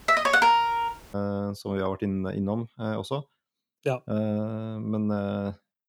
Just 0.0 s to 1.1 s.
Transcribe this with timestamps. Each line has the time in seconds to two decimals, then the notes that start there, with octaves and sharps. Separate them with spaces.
0.08 E5
0.17 D#5
0.25 C#5
0.33 F#5
0.42 A#4